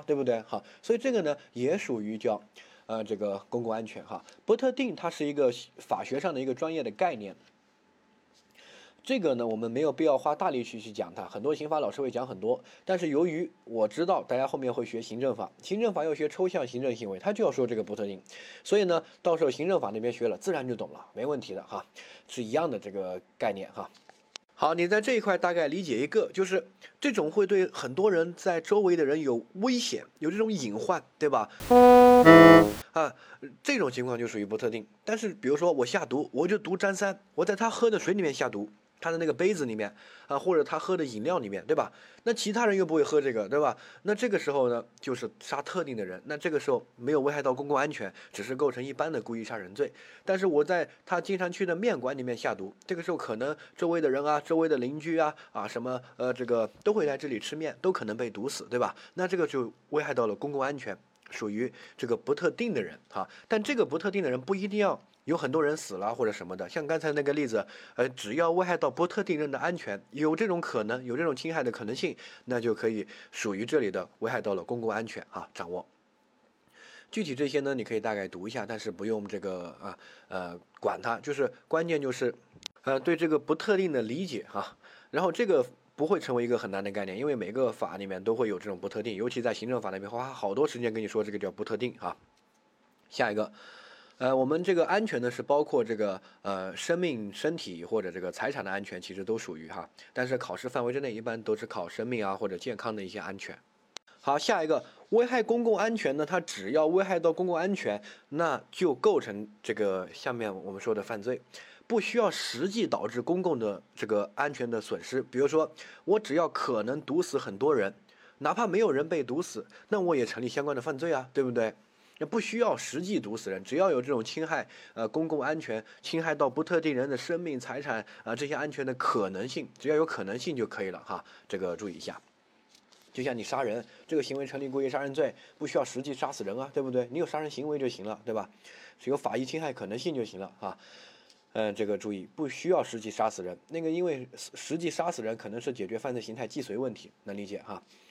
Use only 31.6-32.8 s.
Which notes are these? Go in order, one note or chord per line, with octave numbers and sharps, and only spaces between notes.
B3
G#2 E3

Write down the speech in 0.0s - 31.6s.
对不对？哈，所以这个呢也属于叫，呃，这个公共安全哈。不特定它是一个法学上的一个专业的概念。这个呢，我们没有必要花大力气去讲它，很多刑法老师会讲很多。但是由于我知道大家后面会学行政法，行政法要学抽象行政行为，他就要说这个不特定，所以呢，到时候行政法那边学了，自然就懂了，没问题的哈，是一样的这个概念哈。好，你在这一块大概理解一个，就是这种会对很多人在周围的人有危险，有这种隐患，对吧？